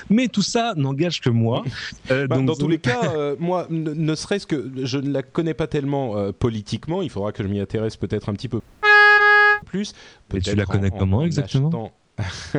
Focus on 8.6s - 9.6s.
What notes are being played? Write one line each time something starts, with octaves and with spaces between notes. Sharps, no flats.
G#4
G#4